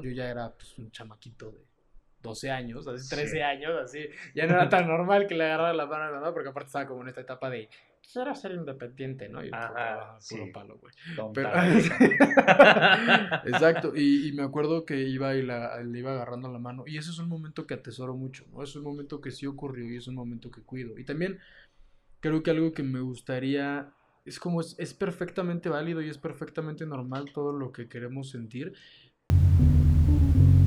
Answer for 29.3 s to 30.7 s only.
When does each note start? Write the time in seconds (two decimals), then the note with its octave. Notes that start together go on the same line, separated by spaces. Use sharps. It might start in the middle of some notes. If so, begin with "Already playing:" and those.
Already playing: G1 F2 C#3
29.59 E1 D2 D3 B3
30.08 D4
30.21 C#4
30.35 F#1 F#2 C#3 C4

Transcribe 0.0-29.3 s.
Yo ya era pues un chamaquito de 12 años, así 13 años, así, ya no era tan normal que le agarrara la mano a mi mamá, porque aparte estaba como en esta etapa de, quiero ser independiente, ¿no? Y Ajá, puro sí. palo, güey. Pero-. Exacto, y, y me acuerdo que iba y la, le iba agarrando la mano, y ese es un momento que atesoro mucho, ¿no? Es un momento que sí ocurrió y es un momento que cuido. Y también creo que algo que me gustaría, es como es, es perfectamente válido y es perfectamente normal todo lo que queremos sentir,